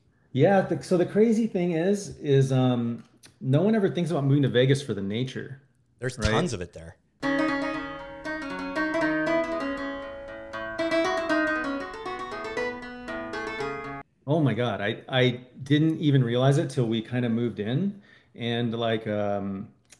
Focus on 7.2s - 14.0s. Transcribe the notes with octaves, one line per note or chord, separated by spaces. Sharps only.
D#3 C#4
D#4
D#3 C#4
D#4
D#3 C#4
D#3
F#3 D#4
C#4
F#3
C#4
F#3 D#4
E4
D#3 D#4
B3 E4
E4
G#3
C#4
A2 C#4
A2
A2
A2
A2 E4
E4
G#3 F#4
E4
G#3 D#4
D#4
B3
C#4
G#3 F#4
A4
B3 F#4
F#4
A2 G#4
A4
B3 B4
B3
A2
A3 G#4
A4
C#3 G#4
C#3